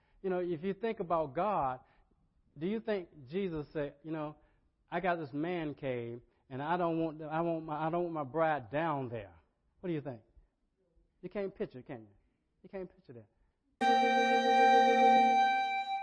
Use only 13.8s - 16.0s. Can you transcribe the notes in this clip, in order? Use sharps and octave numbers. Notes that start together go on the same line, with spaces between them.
A#3 C4 G5 A#6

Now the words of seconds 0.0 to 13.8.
You know, if you think about God, do you think Jesus said, you know, I got this man cave, and I don't want, I want my, I don't want my bride down there. What do you think? You can't picture, can you? You can't picture that.